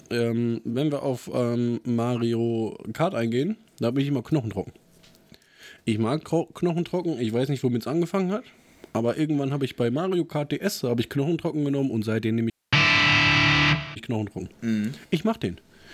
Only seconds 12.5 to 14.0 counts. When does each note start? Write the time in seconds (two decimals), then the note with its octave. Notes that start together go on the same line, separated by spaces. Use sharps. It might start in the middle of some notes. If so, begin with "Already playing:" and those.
12.73 D3 E4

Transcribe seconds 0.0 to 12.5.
Ähm, wenn wir auf ähm, Mario Kart eingehen, da bin ich immer knochentrocken. Ich mag knochentrocken. Ich weiß nicht, womit es angefangen hat. Aber irgendwann habe ich bei Mario Kart DS habe ich knochentrocken genommen und seitdem nehme